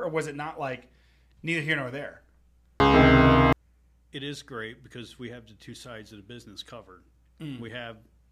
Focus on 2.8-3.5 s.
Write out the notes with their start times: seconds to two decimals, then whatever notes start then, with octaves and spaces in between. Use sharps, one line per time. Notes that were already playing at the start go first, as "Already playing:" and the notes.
Already playing: C#2
2.94 C3 D#3